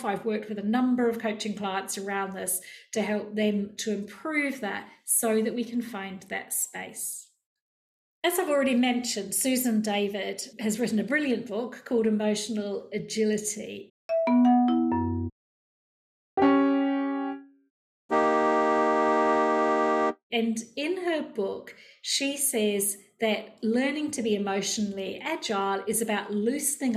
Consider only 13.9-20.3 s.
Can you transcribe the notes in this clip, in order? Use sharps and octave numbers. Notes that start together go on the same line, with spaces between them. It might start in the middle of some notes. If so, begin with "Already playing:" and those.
E5
B3
F#5
E4
F#2
C#4 G4
A#3 D#4 G4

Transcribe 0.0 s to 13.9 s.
I've worked with a number of coaching clients around this to help them to improve that so that we can find that space. As I've already mentioned, Susan David has written a brilliant book called Emotional Agility.